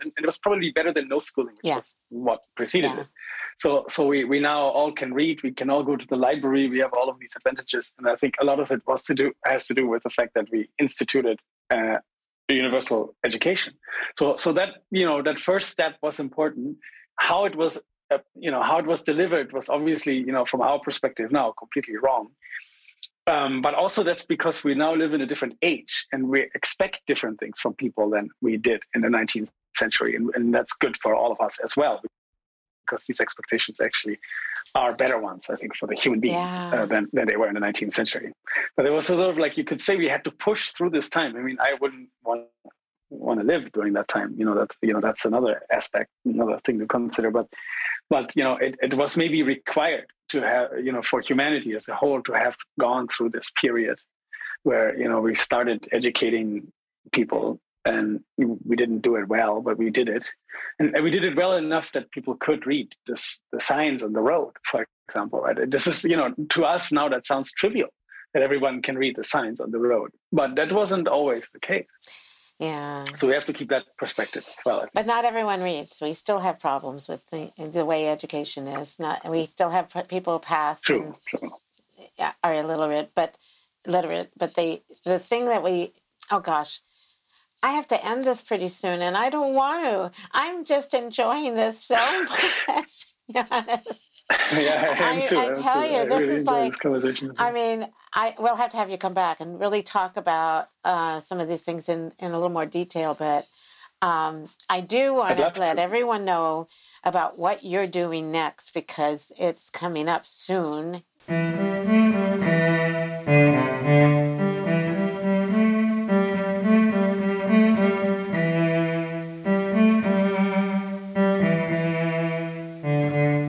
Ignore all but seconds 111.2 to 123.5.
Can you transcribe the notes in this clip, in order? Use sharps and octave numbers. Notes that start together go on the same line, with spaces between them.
E3
G3
A3
G3
E3
D3
C3
D3
G3
E3
G3
G3
A3
G3
G3
A3
G3
G3
A3
G3
G3
E3
G3
A3
G3
G3
E3
E3
D3
D3